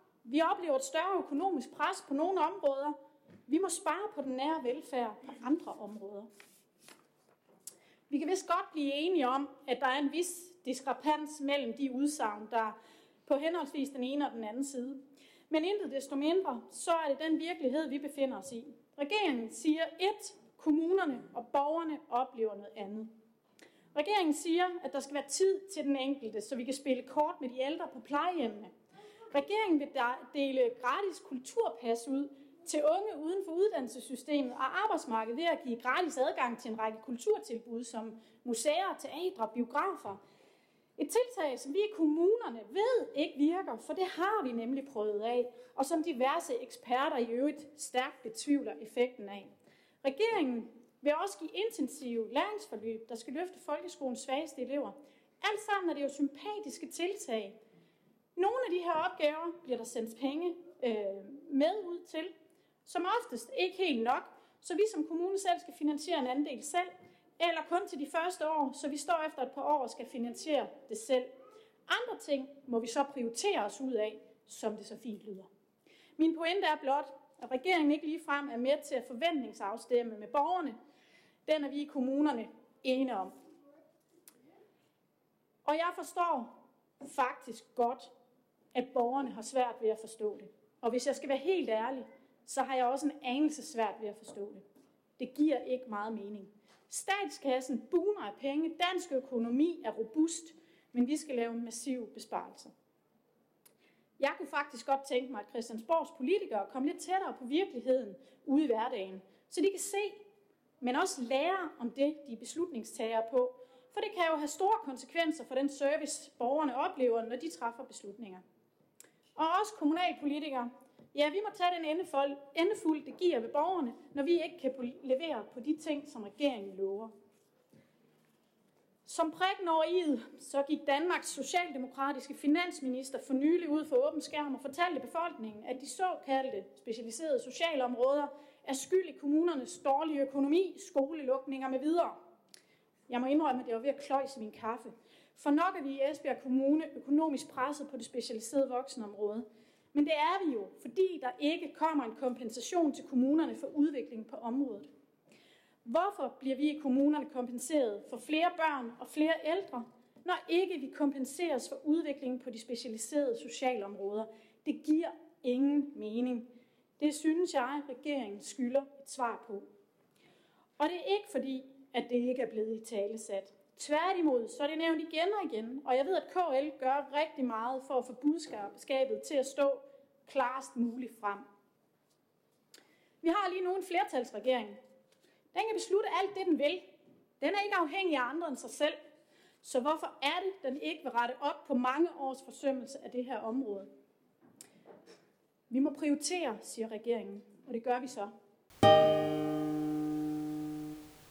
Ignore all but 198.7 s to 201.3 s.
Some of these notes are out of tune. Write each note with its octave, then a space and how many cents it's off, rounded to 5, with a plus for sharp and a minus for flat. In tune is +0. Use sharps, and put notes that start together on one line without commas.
D#3 -40 G4 +25 D#5 +0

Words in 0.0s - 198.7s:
Vi oplever et større økonomisk pres på nogle områder. Vi må spare på den nære velfærd på andre områder. Vi kan vist godt blive enige om, at der er en vis diskrepans mellem de udsagn, der på henholdsvis den ene og den anden side. Men intet desto mindre, så er det den virkelighed, vi befinder os i. Regeringen siger et, kommunerne og borgerne oplever noget andet. Regeringen siger, at der skal være tid til den enkelte, så vi kan spille kort med de ældre på plejehjemmene. Regeringen vil dele gratis kulturpas ud til unge uden for uddannelsessystemet og arbejdsmarkedet ved at give gratis adgang til en række kulturtilbud som museer, teatre, biografer. Et tiltag, som vi i kommunerne ved ikke virker, for det har vi nemlig prøvet af, og som diverse eksperter i øvrigt stærkt betvivler effekten af. Regeringen vil også give intensive læringsforløb, der skal løfte folkeskolens svageste elever. Alt sammen er det jo sympatiske tiltag. Nogle af de her opgaver bliver der sendt penge øh, med ud til, som oftest ikke helt nok, så vi som kommune selv skal finansiere en andel selv, eller kun til de første år, så vi står efter et par år og skal finansiere det selv. Andre ting må vi så prioritere os ud af, som det så fint lyder. Min pointe er blot, at regeringen ikke ligefrem er med til at forventningsafstemme med borgerne. Den er vi i kommunerne enige om. Og jeg forstår faktisk godt, at borgerne har svært ved at forstå det. Og hvis jeg skal være helt ærlig, så har jeg også en anelse svært ved at forstå det. Det giver ikke meget mening. Statskassen buner af penge, dansk økonomi er robust, men vi skal lave massive massiv. Jeg kunne faktisk godt tænke mig, at Christiansborgs politikere kom lidt tættere på virkeligheden ude i hverdagen, så de kan se, men også lære om det, de er beslutningstagere på, for det kan jo have store konsekvenser for den service, borgerne oplever, når de træffer beslutninger. Og også kommunalpolitikere Ja, vi må tage den endefuld, endefuld, det giver ved borgerne, når vi ikke kan levere på de ting, som regeringen lover. Som prikken over i så gik Danmarks socialdemokratiske finansminister for nylig ud for åben skærm og fortalte befolkningen, at de såkaldte specialiserede socialområder er skyld i kommunernes dårlige økonomi, skolelukninger med videre. Jeg må indrømme, at det var ved at kløjse min kaffe. For nok er vi i Esbjerg Kommune økonomisk presset på det specialiserede voksenområde. Men det er vi jo, fordi der ikke kommer en kompensation til kommunerne for udvikling på området. Hvorfor bliver vi i kommunerne kompenseret for flere børn og flere ældre, når ikke vi kompenseres for udviklingen på de specialiserede socialområder? Det giver ingen mening. Det synes jeg, regeringen skylder et svar på. Og det er ikke fordi, at det ikke er blevet i talesat. Tværtimod, så er det nævnt igen og igen, og jeg ved, at KL gør rigtig meget for at få budskabet til at stå klarest muligt frem. Vi har lige nu en flertalsregering. Den kan beslutte alt det, den vil. Den er ikke afhængig af andre end sig selv. Så hvorfor er det, den ikke vil rette op på mange års forsømmelse af det her område? Vi må prioritere, siger regeringen, og det gør vi så.